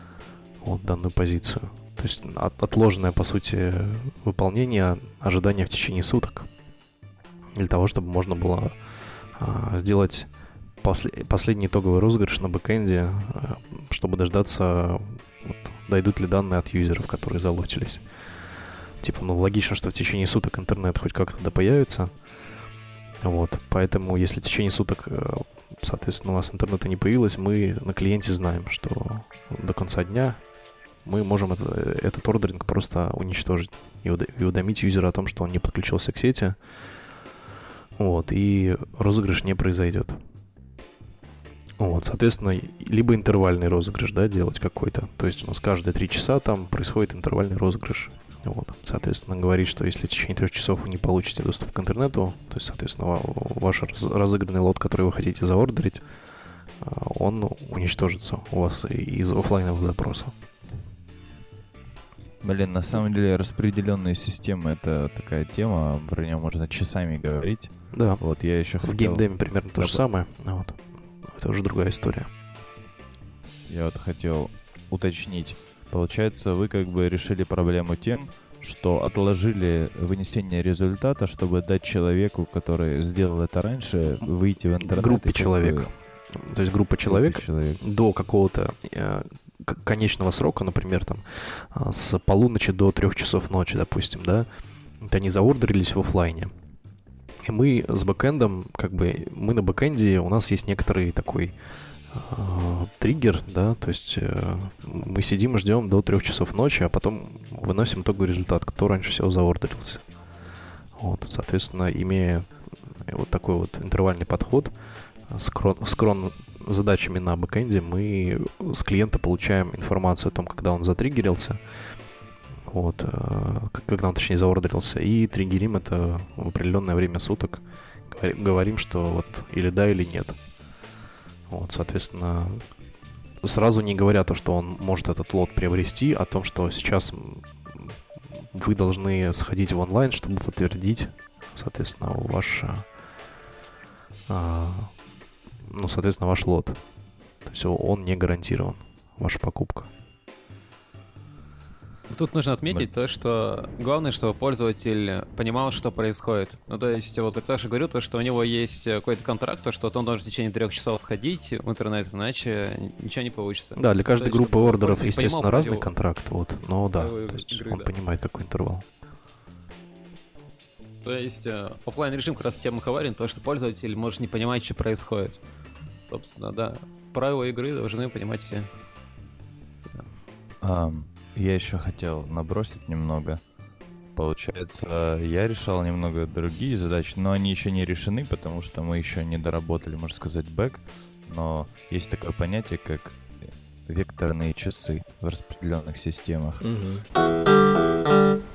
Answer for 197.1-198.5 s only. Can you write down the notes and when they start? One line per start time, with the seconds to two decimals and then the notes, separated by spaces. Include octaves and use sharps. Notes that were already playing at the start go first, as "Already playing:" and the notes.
197.15 E2 F#4
197.46 D3 G3 G4
197.75 E2
198.06 D3 G3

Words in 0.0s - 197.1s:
вот данную позицию. То есть от, отложенное, по сути, выполнение ожидания в течение суток. Для того, чтобы можно было сделать после, последний итоговый розыгрыш на бэкэнде, э, чтобы дождаться, вот, дойдут ли данные от юзеров, которые залотились. Типа, ну, логично, что в течение суток интернет хоть как-то да появится. Вот, поэтому, если в течение суток, э, соответственно, у нас интернета не появилось, мы на клиенте знаем, что до конца дня мы можем это, этот ордеринг просто уничтожить и уведомить юзера о том, что он не подключился к сети, вот, и розыгрыш не произойдет. Вот, соответственно, либо интервальный розыгрыш, да, делать какой-то. То есть у нас каждые три часа там происходит интервальный розыгрыш. Вот, соответственно, говорит, что если в течение трех часов вы не получите доступ к интернету, то есть, соответственно, ваш разыгранный лот, который вы хотите заордерить, а, он уничтожится у вас из офлайновых запросов. Блин, на самом деле распределенные системы это такая тема, про нее можно часами говорить. Да. Вот я еще В хотел... геймдеме примерно то же самое. Вот это уже другая история. Я вот хотел уточнить. Получается, вы как бы решили проблему тем, что отложили вынесение результата, чтобы дать человеку, который сделал это раньше, выйти в интернет. Группе человек. То есть группа человек, человек. до какого-то э, конечного срока, например, там э, с полуночи до трех часов ночи, допустим, да, это они заордерились в офлайне. Мы с бэкэндом, как бы, мы на бэкэнде, у нас есть некоторый такой э, триггер, да, то есть э, мы сидим и ждем до трех часов ночи, а потом выносим итоговый результат, кто раньше всего заордерился. Вот, соответственно, имея вот такой вот интервальный подход с крон задачами на бэкэнде, мы с клиента получаем информацию о том, когда он затриггерился, вот, э, когда он, точнее, заордерился, и триггерим это в определенное время суток, говорим, что вот или да, или нет. Вот, соответственно, сразу не говоря то, что он может этот лот приобрести, о том, что сейчас вы должны сходить в онлайн, чтобы подтвердить, соответственно, ваш, а, ну, соответственно, ваш лот. То есть он не гарантирован, ваша покупка. Тут нужно отметить то, что главное, чтобы пользователь понимал, что происходит. Ну, то есть, вот как Саша говорил, то, что у него есть какой-то контракт, то, что он должен в течение трех часов сходить в интернет, иначе ничего не получится. Да, для каждой есть, группы ордеров, естественно, понимал, разный контракт, вот. Но да, то есть игры, он да. понимает, какой интервал. То есть э, офлайн режим как раз тем коварен, то, что пользователь может не понимать, что происходит. Собственно, да. Правила игры должны понимать все. Um, я еще хотел набросить немного. Получается, я решал немного другие задачи, но они еще не решены, потому что мы еще не доработали, можно сказать, бэк. Но есть такое понятие, как векторные часы в распределенных системах. Угу.